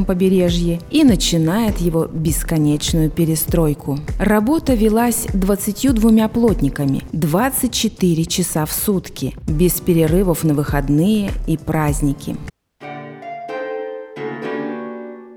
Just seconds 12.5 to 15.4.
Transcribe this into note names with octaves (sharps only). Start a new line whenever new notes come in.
A#2 D3 G4 D5 F#5
F5
D#4 A4 C5 G5
A2 C#3 A#3 F#4 A4
A#3 C#4 D4 F#4 G4 B4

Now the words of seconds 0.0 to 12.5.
побережье и начинает его бесконечную перестройку. Работа велась 22 плотниками, 24 часа в сутки, без перерывов на выходные и праздники.